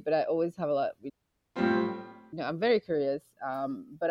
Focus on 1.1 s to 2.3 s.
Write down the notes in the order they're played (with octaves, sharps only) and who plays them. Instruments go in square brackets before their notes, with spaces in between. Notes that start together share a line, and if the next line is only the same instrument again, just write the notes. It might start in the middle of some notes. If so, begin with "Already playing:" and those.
[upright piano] A2 G3 C4 F4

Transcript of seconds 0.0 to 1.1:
but i always have a lot you